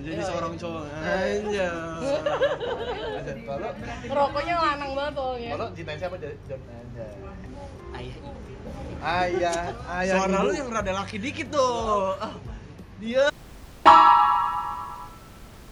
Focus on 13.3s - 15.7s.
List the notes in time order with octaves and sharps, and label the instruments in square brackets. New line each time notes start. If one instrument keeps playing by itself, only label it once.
[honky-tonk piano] G#5 A#5 B5 C#6 D6 E6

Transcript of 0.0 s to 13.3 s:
jadi seorang cowok. Ada. Kalau Rokoknya lanang banget soalnya. kalau cintai siapa? Jon aja. Ayah. Ayah, ayah. Suara lu yang rada laki dikit tuh. Dia